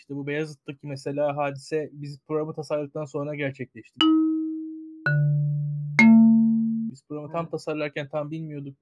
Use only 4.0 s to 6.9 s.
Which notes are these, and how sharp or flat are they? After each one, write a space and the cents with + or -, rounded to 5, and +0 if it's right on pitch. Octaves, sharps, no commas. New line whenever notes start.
D#4 +30
D3 -5
A3 +40